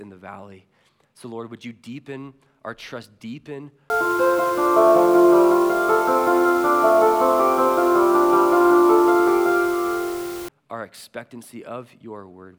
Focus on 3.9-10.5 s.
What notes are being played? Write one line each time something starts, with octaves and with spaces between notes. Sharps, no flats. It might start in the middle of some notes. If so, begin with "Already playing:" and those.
Already playing: A4 F5
F4
C5
F4
D4
A3
F3
F4
G3
F4
F5
A4
C4
F4
F5
D4
A3
A4
C4
G4
C4
F4
G3
D4
G3
F4
D4
A4
F5
G4
F5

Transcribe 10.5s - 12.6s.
our expectancy of your word?